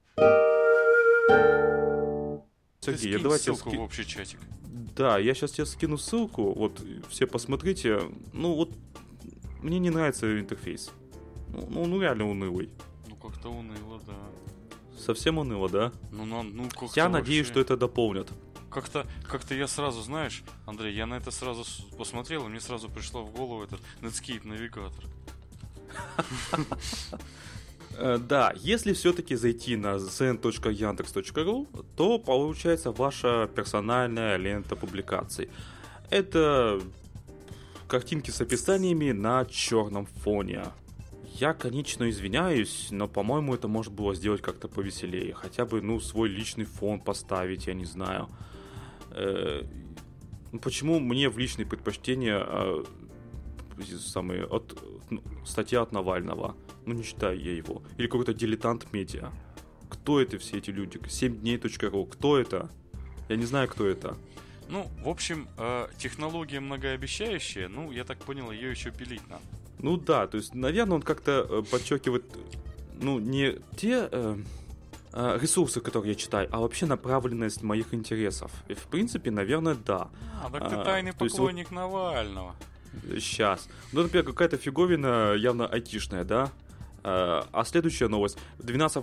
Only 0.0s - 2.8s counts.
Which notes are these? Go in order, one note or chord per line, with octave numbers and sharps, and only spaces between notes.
G4 A#4 D#5
D2 A4 G5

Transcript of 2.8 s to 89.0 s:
Сергей, ты давайте ссылку ски... в общий чатик. Да, я сейчас тебе скину ссылку, вот, все посмотрите. Ну, вот, мне не нравится интерфейс. Ну, ну, ну реально унылый. Ну, как-то уныло, да. Совсем уныло, да? Ну, ну, ну Я надеюсь, что это дополнят как-то, как-то я сразу, знаешь, Андрей, я на это сразу посмотрел, и мне сразу пришло в голову этот Netscape навигатор. Э, да, если все-таки зайти на zen.yandex.ru, то получается ваша персональная лента публикаций. Это картинки с описаниями на черном фоне. Я, конечно, извиняюсь, но, по-моему, это можно было сделать как-то повеселее. Хотя бы, ну, свой личный фон поставить, я не знаю. Э, почему мне в личные предпочтения э, самые от ну, статья от Навального? Ну, не читаю я его. Или какой-то дилетант медиа. Кто это все эти люди? 7 дней.ру. Кто это? Я не знаю, кто это. Ну, в общем, э, технология многообещающая, ну, я так понял, ее еще пилить надо. Ну да, то есть, наверное, он как-то э, подчеркивает, ну, не те э, э, ресурсы, которые я читаю, а вообще направленность моих интересов. И, в принципе, наверное, да. А, так ты а, тайный поклонник есть, Навального. Сейчас. Ну, например, какая-то фиговина явно айтишная, да? А, а следующая новость. 12